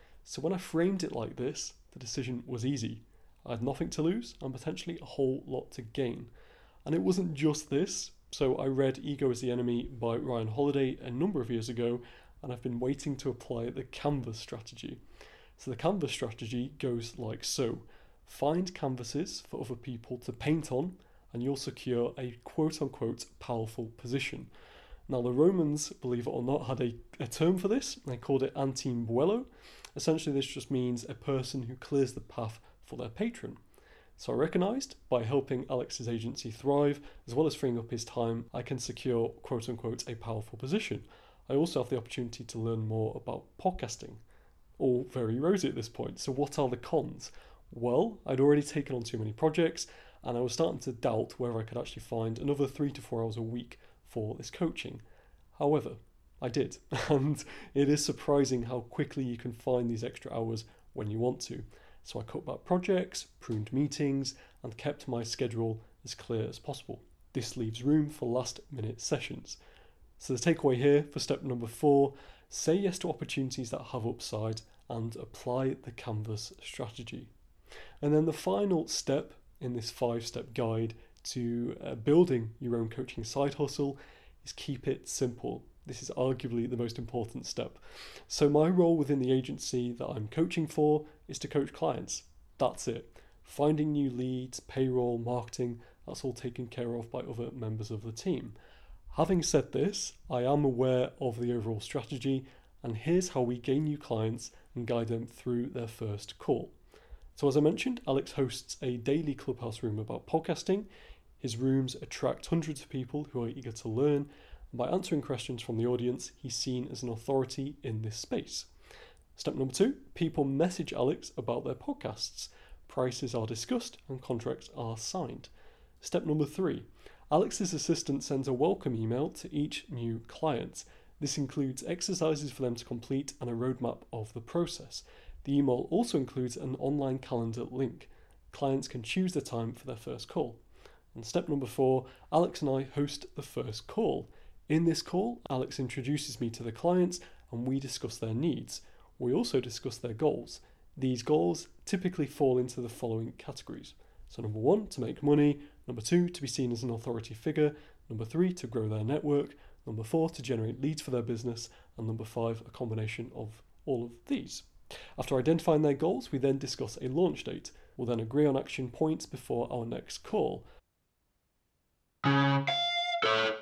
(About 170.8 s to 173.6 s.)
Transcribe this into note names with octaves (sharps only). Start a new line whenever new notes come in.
C#3
F5
A4 C#5